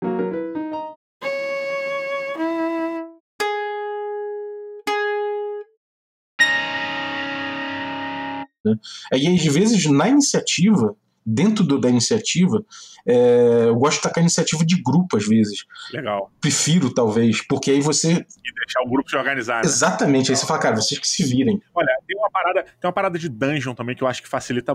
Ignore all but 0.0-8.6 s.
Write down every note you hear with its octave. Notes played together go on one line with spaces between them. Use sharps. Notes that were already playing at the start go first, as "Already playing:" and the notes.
F#3 A#3 F#4
F#3 A#4
E4 B4
D#4
D#5 A#5
C#5
E4
G#4
G#4
C#4 D#4 A#6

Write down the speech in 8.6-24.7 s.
né? Aí, às vezes, na iniciativa, dentro do, da iniciativa, é, eu gosto de tacar iniciativa de grupo às vezes. Legal. Prefiro, talvez, porque aí você. E deixar o grupo se organizar. Né? Exatamente, aí você fala, cara, vocês que se virem. Olha, tem uma parada, tem uma parada de dungeon também que eu acho que facilita